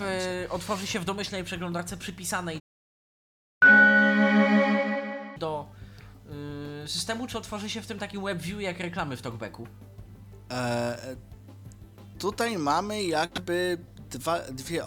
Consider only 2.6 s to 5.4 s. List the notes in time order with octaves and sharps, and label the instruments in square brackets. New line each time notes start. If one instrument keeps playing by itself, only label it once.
[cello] G#3 C#4 [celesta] F#6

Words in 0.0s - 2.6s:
momencie. y, otworzy się w domyślnej przeglądarce przypisanej